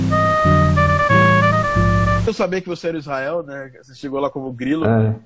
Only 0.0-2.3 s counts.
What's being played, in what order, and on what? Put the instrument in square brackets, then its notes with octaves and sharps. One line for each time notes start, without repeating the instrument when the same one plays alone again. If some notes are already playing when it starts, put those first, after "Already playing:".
Already playing: [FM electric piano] G#2 E3 G3 C4
[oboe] D#5
[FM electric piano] F2 D3 F#3
[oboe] D5
D5
D5
[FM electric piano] A2 E3 G3 [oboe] C#5
[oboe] D5
D#5
D5
[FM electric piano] A#1 G#2 F3
[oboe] D5